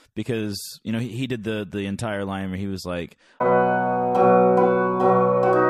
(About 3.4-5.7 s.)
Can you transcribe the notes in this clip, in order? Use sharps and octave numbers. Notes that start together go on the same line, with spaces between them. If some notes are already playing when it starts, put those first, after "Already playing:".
Already playing: B2 F#3 B4 D#5 F#5
B2 F#3
F#4 B4
B2 F#3
F#4
D#4